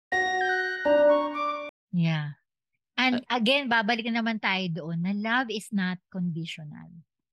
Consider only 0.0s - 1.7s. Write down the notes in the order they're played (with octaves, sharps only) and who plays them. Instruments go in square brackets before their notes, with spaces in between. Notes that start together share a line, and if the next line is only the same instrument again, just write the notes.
[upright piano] F#4 [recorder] A#6
[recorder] G6
F#6
[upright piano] D4 [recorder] A#5
[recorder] C#6
D6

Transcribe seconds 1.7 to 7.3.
Yeah. And again, babalik na naman tayo doon na love is not conditional.